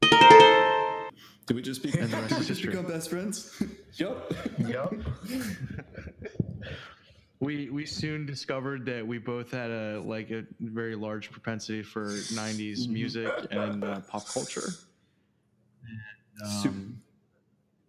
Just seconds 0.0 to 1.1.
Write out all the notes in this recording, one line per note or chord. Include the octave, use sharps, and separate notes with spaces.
D#5
A#4
C5
A4
C5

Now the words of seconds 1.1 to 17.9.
Did we just, be, And the rest did we just become best friends? yup. Yep. we we soon discovered that we both had a like a very large propensity for 90s music and uh, pop culture um,